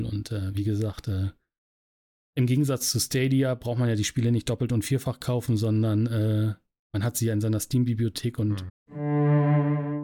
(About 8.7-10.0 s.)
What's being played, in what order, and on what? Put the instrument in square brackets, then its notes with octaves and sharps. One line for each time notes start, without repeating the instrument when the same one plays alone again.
[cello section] D3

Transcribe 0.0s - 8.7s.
Und äh, wie gesagt, äh, im Gegensatz zu Stadia braucht man ja die Spiele nicht doppelt und vierfach kaufen, sondern äh, man hat sie ja in seiner Steam-Bibliothek und mhm.